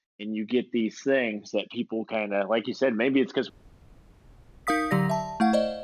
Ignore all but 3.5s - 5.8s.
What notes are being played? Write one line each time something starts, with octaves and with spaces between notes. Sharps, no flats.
D#4 A#4 F5 D#6 B6
D3 F#3 G4 D5 A#6
E5 A5
A3 E4 F5 F#5
C5 D5 D#5